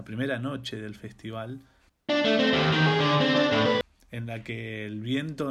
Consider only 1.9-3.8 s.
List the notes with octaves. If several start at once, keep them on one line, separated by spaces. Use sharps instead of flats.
D4
A3
C4
D#2
D#3
G#4
D3
C4
D4
A2
B4